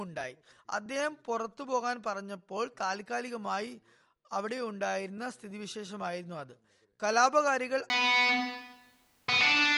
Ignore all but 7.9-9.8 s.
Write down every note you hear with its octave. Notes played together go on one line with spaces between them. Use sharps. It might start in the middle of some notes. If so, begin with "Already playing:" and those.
Already playing: B3
B3
D4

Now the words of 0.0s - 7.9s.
ഉണ്ടായി അദ്ദേഹം പുറത്തു പോകാൻ പറഞ്ഞപ്പോൾ താൽക്കാലികമായി അവിടെ ഉണ്ടായിരുന്ന സ്ഥിതിവിശേഷമായിരുന്നു അത്. കലാപകാരികൾ